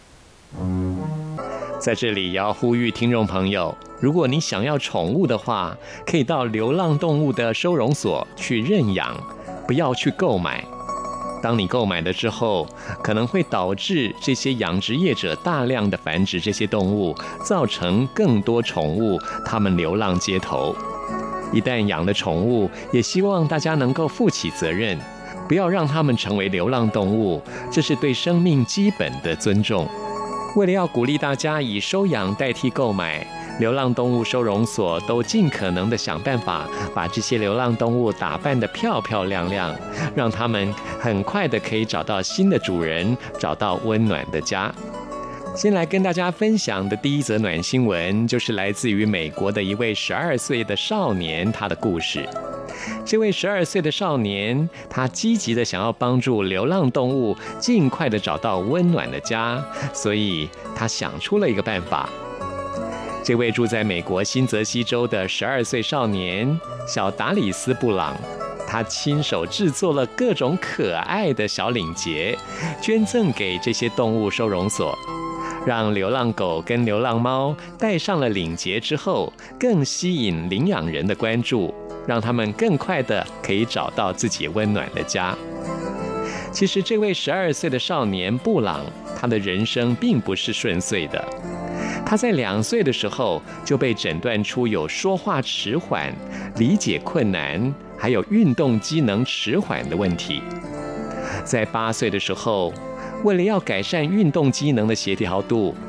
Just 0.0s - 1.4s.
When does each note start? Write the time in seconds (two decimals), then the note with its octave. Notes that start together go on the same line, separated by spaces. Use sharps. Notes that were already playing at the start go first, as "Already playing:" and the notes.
0.56 F#2
0.99 D#3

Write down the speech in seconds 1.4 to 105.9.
在这里要呼吁听众朋友。如果你想要宠物的话，可以到流浪动物的收容所去认养，不要去购买。当你购买了之后，可能会导致这些养殖业者大量的繁殖这些动物，造成更多宠物它们流浪街头。一旦养了宠物，也希望大家能够负起责任，不要让它们成为流浪动物，这是对生命基本的尊重。为了要鼓励大家以收养代替购买。流浪动物收容所都尽可能的想办法把这些流浪动物打扮得漂漂亮亮，让他们很快的可以找到新的主人，找到温暖的家。先来跟大家分享的第一则暖新闻，就是来自于美国的一位十二岁的少年，他的故事。这位十二岁的少年，他积极的想要帮助流浪动物尽快的找到温暖的家，所以他想出了一个办法。这位住在美国新泽西州的十二岁少年小达里斯·布朗，他亲手制作了各种可爱的小领结，捐赠给这些动物收容所，让流浪狗跟流浪猫戴上了领结之后，更吸引领养人的关注，让他们更快的可以找到自己温暖的家。其实，这位十二岁的少年布朗，他的人生并不是顺遂的。他在两岁的时候就被诊断出有说话迟缓、理解困难，还有运动机能迟缓的问题。在八岁的时候，为了要改善运动机能的协调度，